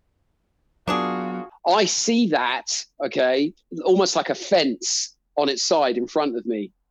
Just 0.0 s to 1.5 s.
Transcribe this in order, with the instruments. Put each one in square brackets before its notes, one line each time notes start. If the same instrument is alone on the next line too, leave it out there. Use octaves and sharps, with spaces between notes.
[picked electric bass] F#3 B3 [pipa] A#3 D4 G#4 [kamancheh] F4 F#4